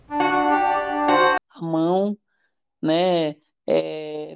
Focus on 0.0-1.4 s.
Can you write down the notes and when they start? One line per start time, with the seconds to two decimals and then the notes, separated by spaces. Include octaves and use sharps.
0.10 D4
0.20 F#4
0.30 D4
0.50 G4
0.69 D5
0.89 D4
1.08 F#4 C5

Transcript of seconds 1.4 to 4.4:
a mão, né? É,